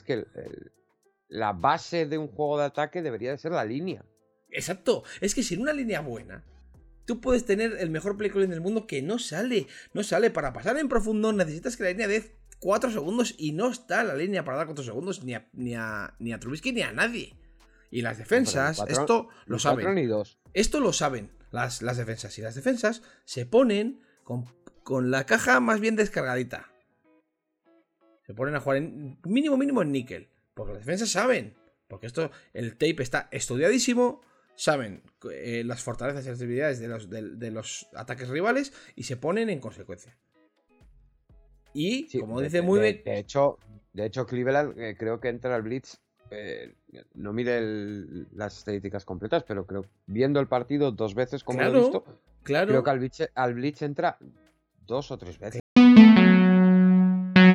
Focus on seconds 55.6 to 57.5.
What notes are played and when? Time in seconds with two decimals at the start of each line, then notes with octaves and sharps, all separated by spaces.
55.76 B3
55.96 A3
56.16 F#3
57.36 F#3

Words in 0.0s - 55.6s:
que el- el- la base de un juego de ataque debería de ser la línea. Exacto. Es que sin una línea buena, tú puedes tener el mejor play calling del mundo que no sale. No sale. Para pasar en profundo necesitas que la línea dé 4 segundos y no está la línea para dar 4 segundos ni a, ni a, ni a Trubisky ni a nadie. Y las defensas, esto lo saben. dos. Esto lo saben las, las defensas. Y las defensas se ponen con, con la caja más bien descargadita. Se ponen a jugar en mínimo, mínimo en níquel. Porque las defensas saben. Porque esto, el tape está estudiadísimo. Saben eh, las fortalezas y las debilidades de los, de, de los ataques rivales y se ponen en consecuencia. Y, Sí, como dice muy bien. De hecho, de hecho Cleveland eh, creo que entra al Blitz. eh, no mire el- las estadísticas completas, pero creo viendo el partido dos veces como lo he Claro, visto, Claro, creo que al Blitz, al Blitz entra dos o tres veces.